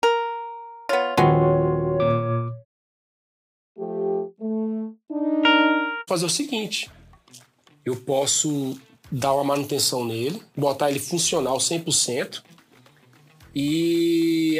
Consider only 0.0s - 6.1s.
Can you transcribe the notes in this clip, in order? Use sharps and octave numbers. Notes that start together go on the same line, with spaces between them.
A#4
B3 F4 C#5
D#1 F3 G#3 B3 C4 F#4 C6
A#2 D6
F3 A3 G4
A3
D4 D#4
A#4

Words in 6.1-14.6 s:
fazer o seguinte: eu posso dar uma manutenção nele, botar ele funcional 100% e